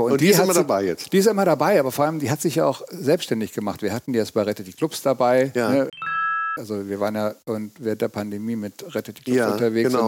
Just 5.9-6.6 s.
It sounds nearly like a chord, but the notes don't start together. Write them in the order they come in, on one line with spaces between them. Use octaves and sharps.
G7 E7 E6 G#6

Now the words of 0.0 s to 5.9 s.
Und, und die, die ist immer dabei jetzt? Die ist immer dabei, aber vor allem, die hat sich ja auch selbstständig gemacht. Wir hatten die jetzt bei Rettet die Clubs dabei. Ja. Ne?